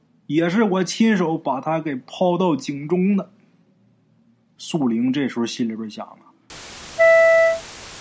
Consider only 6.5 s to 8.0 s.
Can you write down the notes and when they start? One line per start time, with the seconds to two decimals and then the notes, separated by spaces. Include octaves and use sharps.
6.99 E5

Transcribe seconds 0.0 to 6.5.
也是我亲手把他给抛到井中的。”素玲这时候心里边想啊。